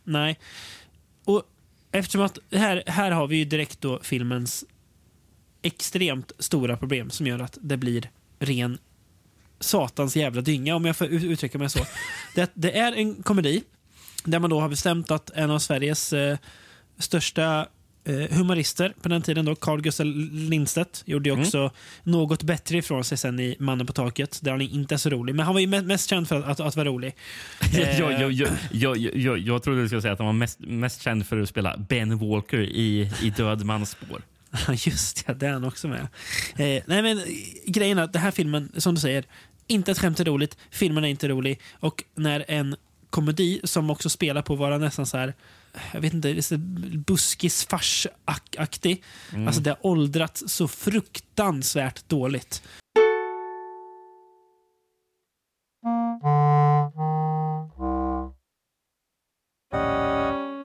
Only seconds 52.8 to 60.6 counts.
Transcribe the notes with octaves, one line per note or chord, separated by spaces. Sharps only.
F#4 A4
A#3
D3
D#3
C2
A#1 D#2 A2 G3 C#4 D#5 F#5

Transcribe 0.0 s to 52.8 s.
Nej. Och eftersom att här, här har vi ju direkt då filmens extremt stora problem som gör att det blir ren satans jävla dynga, om jag får ut- uttrycka mig så. det, det är en komedi där man då har bestämt att en av Sveriges eh, största eh, humorister på den tiden. då. Carl Gustaf Lindstedt gjorde ju också något bättre ifrån sig sen i Mannen på taket, där han inte är så rolig. Men han var ju me- mest känd för att, att, att vara rolig. Eh, jag, jag, jag, jag, jag, jag trodde du skulle säga att han var mest, mest känd för att spela Ben Walker i, i Död mans spår. Just ja, han också med. Eh, nej, men grejen är att den här filmen, som du säger, inte ett skämt är roligt, filmen är inte rolig. Och när en komedi som också spelar på att vara nästan så här, jag vet inte, buskis farsaktig. Alltså det har åldrats så fruktansvärt dåligt.